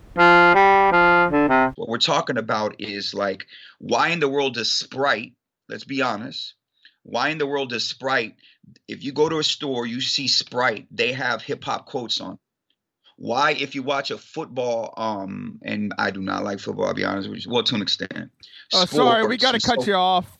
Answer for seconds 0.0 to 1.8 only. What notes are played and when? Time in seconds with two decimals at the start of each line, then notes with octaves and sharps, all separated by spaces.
0.18 F3
0.55 G3
0.92 F3
1.30 D3
1.49 C3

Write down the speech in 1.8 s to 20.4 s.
What we're talking about is like, why in the world does Sprite, let's be honest, why in the world does Sprite, if you go to a store, you see Sprite, they have hip hop quotes on. Why, if you watch a football, um, and I do not like football, I'll be honest with you, well, to an extent. Oh, sorry, we got to cut so- you off.